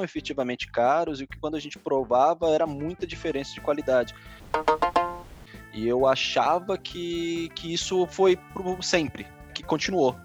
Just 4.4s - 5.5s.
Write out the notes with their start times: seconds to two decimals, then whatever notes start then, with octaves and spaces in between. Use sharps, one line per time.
4.54 D#3 D#4
4.68 D#3 D#4
4.82 F3 F4
4.96 F3 F4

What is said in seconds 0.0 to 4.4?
efetivamente caros e que quando a gente provava era muita diferença de qualidade.